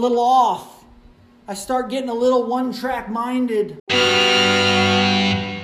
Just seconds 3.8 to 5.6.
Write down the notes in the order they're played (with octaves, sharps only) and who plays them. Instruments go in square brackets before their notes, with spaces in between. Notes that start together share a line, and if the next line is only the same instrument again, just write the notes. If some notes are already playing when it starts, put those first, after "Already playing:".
[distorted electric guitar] G2 [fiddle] B3 F6 [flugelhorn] F#4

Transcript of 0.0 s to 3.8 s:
little off. I start getting a little one track minded.